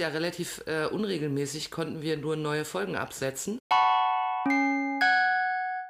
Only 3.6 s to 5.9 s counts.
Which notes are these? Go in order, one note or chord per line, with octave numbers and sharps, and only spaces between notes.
F#5 A5 B5 C#6
C#4 C7
F#5 F#6 G#6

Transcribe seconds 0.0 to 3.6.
ja relativ äh, unregelmäßig, konnten wir nur neue Folgen absetzen.